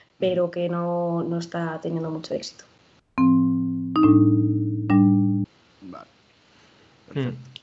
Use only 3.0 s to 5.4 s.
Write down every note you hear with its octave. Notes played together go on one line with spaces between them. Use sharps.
A2 F3 C4
D#4
A2 G3 D4
A2 G3 D4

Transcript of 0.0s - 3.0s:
pero que no, está teniendo mucho éxito.